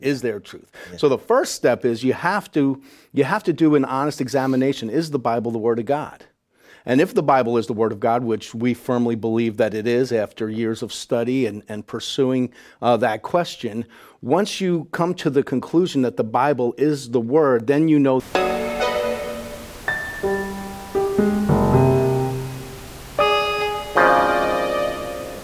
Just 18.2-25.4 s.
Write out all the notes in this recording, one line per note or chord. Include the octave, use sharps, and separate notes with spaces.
F#3 A#3 A4 D5 D#6
B4 D#5 F#5
A6
G3
G4
G#3
F#1
C3
G#4 D5 D#6
G#1 C#3 F3 D5 D#5